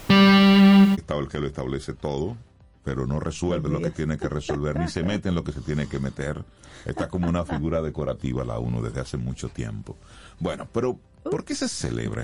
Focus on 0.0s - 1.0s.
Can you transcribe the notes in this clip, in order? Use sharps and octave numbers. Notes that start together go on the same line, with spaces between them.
G3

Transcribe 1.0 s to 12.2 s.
está, el que lo establece todo, pero no resuelve lo que tiene que resolver, ni se mete en lo que se tiene que meter. Está como una figura decorativa la ONU desde hace mucho tiempo. Bueno, pero ¿por qué se celebra